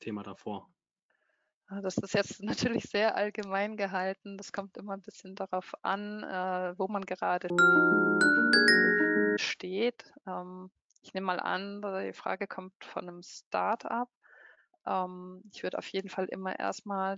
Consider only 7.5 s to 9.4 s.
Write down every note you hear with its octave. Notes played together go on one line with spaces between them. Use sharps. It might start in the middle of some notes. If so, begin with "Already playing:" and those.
Already playing: F3
F#4 F6
D#4
G#3
G#3
D4 F#6
A#3
G#4 G#6
F#3 A#6
G#4
D#4
G#3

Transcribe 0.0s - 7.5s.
Thema davor. Ah, das ist jetzt natürlich sehr allgemein gehalten. Das kommt immer ein bisschen darauf an, äh, wo man gerade